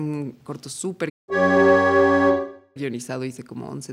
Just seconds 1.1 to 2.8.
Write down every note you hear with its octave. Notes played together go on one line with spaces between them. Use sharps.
F#2 G4 C#5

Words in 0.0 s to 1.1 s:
un corto súper